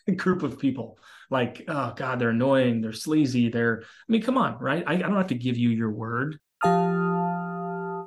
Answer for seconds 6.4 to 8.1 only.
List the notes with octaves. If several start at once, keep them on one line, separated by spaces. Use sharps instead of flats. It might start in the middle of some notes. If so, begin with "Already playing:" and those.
F3 G4 F5 A5 D#6 F6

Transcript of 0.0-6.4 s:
group of people like oh god they're annoying they're sleazy they're i mean come on right? I, I don't have to give you your word.